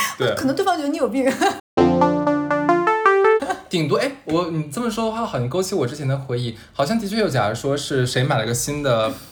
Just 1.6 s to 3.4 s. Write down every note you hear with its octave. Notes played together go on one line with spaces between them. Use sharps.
F2 D3 F3 C4
D4
D4
D4
F4
A4
G4
A4